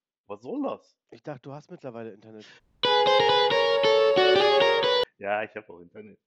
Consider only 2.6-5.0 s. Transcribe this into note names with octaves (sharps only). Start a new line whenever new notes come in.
G#4 B4
C5
A#4
B4
A#4 C#5
A4
F#4 D5
G4
G#4
C#5
A#4
B4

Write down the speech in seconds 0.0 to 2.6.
Was soll das? Ich dachte, du hast mittlerweile Internet.